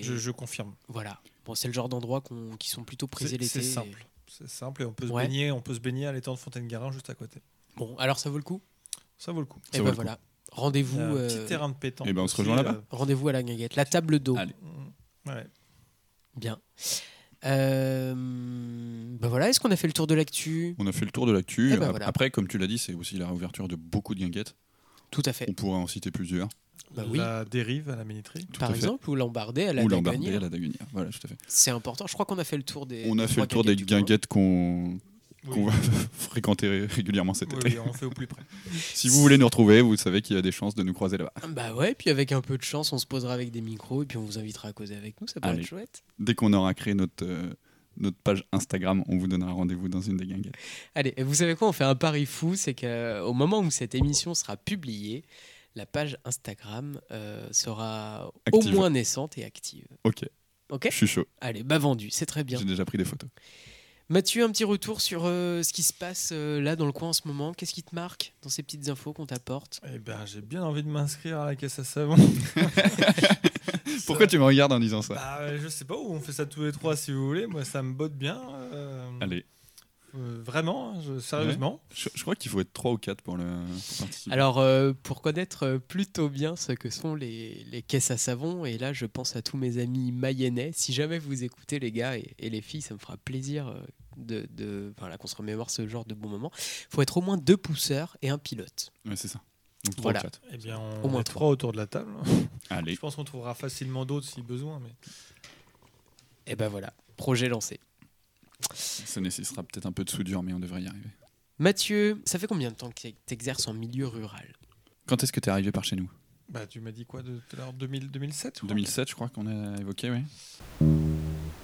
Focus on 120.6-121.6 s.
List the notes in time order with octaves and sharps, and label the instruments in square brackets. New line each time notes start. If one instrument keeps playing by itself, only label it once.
[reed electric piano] D#2